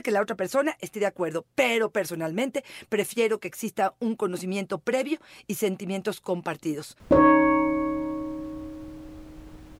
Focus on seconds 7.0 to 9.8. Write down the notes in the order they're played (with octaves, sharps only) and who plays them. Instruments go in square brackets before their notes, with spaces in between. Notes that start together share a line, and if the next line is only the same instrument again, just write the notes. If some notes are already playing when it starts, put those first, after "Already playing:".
[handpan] D#4 C#5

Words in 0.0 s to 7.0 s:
que la otra persona esté de acuerdo. Pero personalmente prefiero que exista un conocimiento previo y sentimientos compartidos.